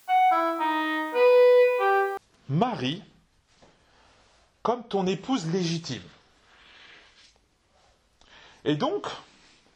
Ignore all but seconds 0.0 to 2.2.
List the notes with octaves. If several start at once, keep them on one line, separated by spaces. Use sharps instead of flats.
F#5
E4
D#4
B4
G4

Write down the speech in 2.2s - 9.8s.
Marie comme ton épouse légitime. Et donc,